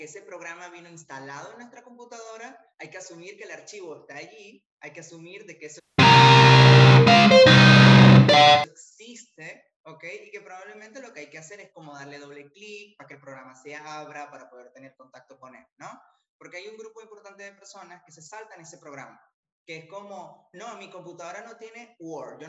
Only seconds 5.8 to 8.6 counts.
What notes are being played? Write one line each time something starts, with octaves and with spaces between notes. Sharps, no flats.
C3 A#4
G#3 F5
C5
C2 D#4
D5 F#5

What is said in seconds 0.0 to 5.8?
que ese programa vino instalado en nuestra computadora, hay que asumir que el archivo está allí, hay que asumir de que eso